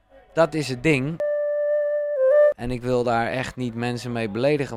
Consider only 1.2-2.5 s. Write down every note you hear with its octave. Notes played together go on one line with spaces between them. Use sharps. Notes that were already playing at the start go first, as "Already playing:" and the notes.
Already playing: D5
C5
D5